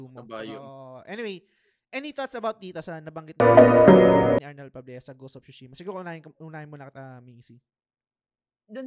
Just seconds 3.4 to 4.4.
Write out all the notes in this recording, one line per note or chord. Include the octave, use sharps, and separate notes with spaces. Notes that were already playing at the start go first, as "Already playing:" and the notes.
Already playing: A#2 B3 B4 D5
B3 D#5
F#3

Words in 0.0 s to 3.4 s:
mo. Kabayo. So, anyway, any thoughts about dito sa nabanggit